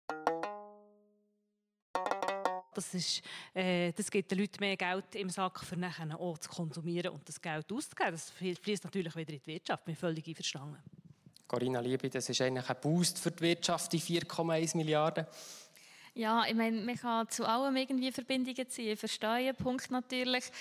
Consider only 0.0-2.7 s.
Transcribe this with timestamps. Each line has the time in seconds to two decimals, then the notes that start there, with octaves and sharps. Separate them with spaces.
0.09 D#3
0.27 E3
0.43 G#3
1.95 F#3
2.06 G#3
2.11 G3
2.22 F#3
2.28 G3
2.45 F#3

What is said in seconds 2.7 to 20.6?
Das, ist, äh, das gibt den Leuten mehr Geld im Sack, für nachher auch zu konsumieren und das Geld auszugeben. Das fließt natürlich wieder in die Wirtschaft völlig einverstanden. Corinna Liebe, das ist eigentlich ein Boost für die Wirtschaft, die 4,1 Milliarden. Ja, ich meine, man kann zu allem irgendwie Verbindungen ziehen. Ich verstehe den Punkt natürlich.